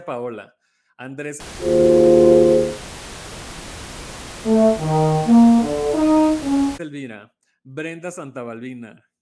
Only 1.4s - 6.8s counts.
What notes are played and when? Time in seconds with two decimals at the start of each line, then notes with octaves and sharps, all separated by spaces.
1.61 D#2 F4 F#4 G#4 C5
4.46 A3
4.79 D#3
5.27 A#3
5.62 D3
5.94 D#4
6.43 C#4